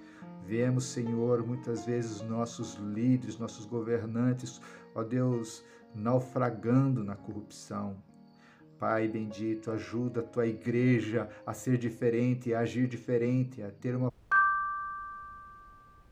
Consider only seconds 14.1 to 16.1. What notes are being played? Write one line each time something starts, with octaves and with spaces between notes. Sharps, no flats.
D6 G6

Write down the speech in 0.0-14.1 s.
Vemos, Senhor, muitas vezes nossos líderes, nossos governantes, ó Deus, naufragando na corrupção. Pai bendito, ajuda a tua igreja a ser diferente, a agir diferente, a ter uma